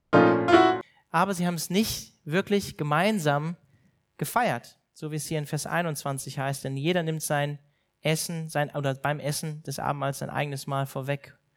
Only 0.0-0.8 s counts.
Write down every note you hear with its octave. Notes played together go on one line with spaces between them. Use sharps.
A#2 F3 A3 C#4 D#4 F4
F4
E4 F#4